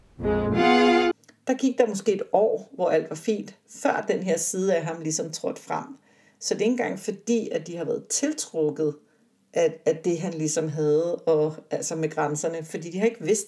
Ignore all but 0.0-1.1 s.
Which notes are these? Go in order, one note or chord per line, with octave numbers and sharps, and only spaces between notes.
A#1 F2 G#3
B3 F4 G#4 F5 F#5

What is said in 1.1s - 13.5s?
der gik der måske et år, hvor alt var fint, før den her side af ham ligesom trådte frem. Så det er ikke engang fordi, at de har været tiltrukket at, at det han ligesom havde, og, altså med grænserne, fordi de har ikke vidst,